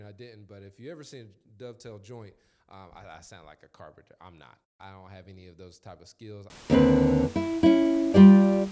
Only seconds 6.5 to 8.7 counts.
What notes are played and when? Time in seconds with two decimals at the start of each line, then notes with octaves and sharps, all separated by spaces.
6.70 D#2 D3 C4 B4
7.36 E4
7.63 C#4 E4
8.14 G3 F4 G4 D5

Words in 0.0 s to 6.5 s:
I didn't, but if you ever seen a dovetail joint, um, I, I, sound like a carpenter. I'm not. I don't have any of those type of skills.